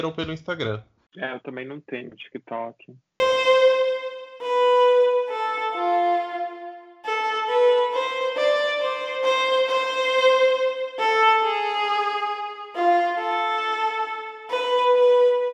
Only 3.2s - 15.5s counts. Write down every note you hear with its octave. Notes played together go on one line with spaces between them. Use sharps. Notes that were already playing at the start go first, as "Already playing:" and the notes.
Already playing: C5
B4
A4
F4
A4
B4
C5
D5
C5
C5
C5
A4
G#4
F4
A4
B4
B4